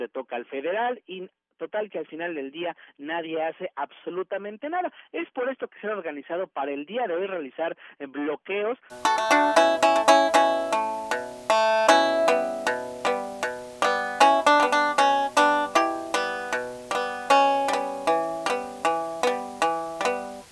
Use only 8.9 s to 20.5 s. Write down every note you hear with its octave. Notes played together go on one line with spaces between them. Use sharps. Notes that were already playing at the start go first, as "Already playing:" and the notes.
Already playing: B2
F#4 A4
A3
D4 F#4
B2 C#4 E4
C#4 E4
A3
C#4 E4
B2 C#4 E4
A3
B2
A3
B2 C#4 E4
G3 B3
B2
G3 B3
B2
G3 B3
B2 C#4 E4
D4
G3 B3
D4
B2 C#4
G3 B3 D4
B2 E4 G4
G3 B3
B2
G3 B3
B2 C#4
G3 B3
E3
G3 B3
E3
G3 B3
E3
G3 B3